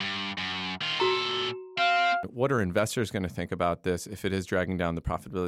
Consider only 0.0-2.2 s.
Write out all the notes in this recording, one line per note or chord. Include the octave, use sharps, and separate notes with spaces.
G2
F#2
D#3 F4
A#2 F#4 A4 A#5
C4 F5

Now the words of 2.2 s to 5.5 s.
What are investors going to think about this if it is dragging down the profitability